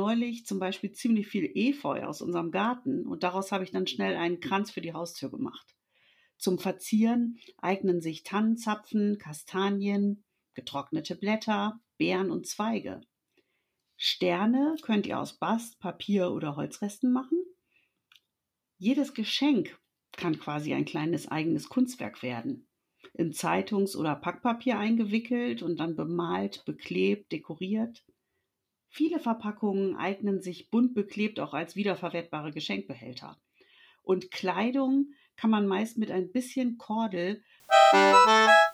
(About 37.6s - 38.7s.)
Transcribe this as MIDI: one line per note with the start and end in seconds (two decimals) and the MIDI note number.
37.71 37.91 75
37.71 37.91 76
37.71 37.91 79
37.93 38.12 55
37.93 38.12 62
38.13 38.25 71
38.13 38.25 88
38.26 38.47 57
38.26 38.47 69
38.47 38.63 76
38.47 38.63 80